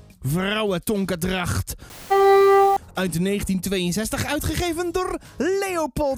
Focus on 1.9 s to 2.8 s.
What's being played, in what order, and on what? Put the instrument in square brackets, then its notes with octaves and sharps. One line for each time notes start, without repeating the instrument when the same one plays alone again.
[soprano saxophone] G4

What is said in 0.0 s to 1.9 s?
Vrouwentonkendracht